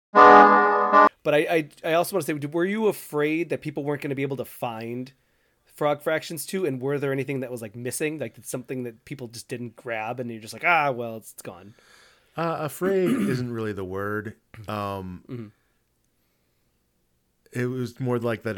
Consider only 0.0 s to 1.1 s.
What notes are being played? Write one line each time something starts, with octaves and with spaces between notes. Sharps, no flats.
G#3 B3 D4 G#4
G#3 D4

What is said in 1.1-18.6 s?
But I, I I also want to say, were you afraid that people weren't going to be able to find Frog Fractions two, and were there anything that was like missing, like something that people just didn't grab, and you're just like, ah, well, it's, it's gone. Uh, afraid isn't really the word. Um, It was more like that.